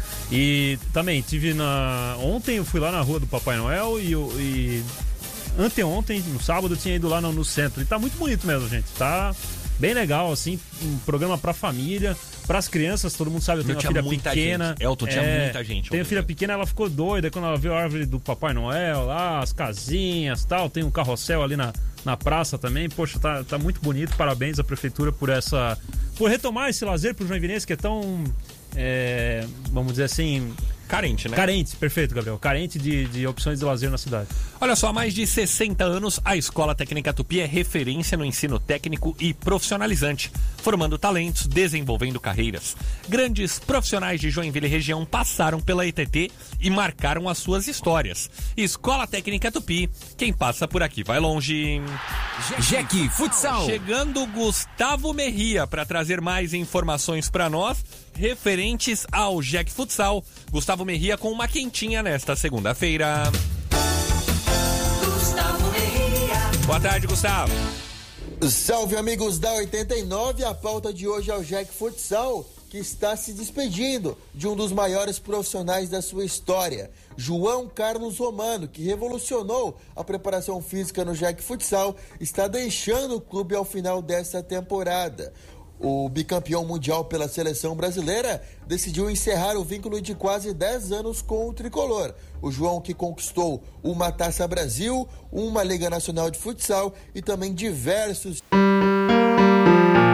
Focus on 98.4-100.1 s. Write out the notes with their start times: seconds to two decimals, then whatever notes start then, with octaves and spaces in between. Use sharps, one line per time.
98.52 G3
98.81 G3
99.09 A#3
99.38 G3
99.66 F3
99.95 A#2